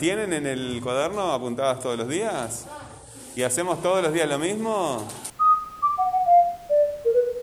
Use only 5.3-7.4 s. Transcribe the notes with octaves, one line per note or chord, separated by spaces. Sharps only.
D#6
D6
F#5
F#5
F5
D5
A#4
B4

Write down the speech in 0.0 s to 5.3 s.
tienen en el cuaderno apuntadas todos los días? ¿Y hacemos todos los días lo mismo?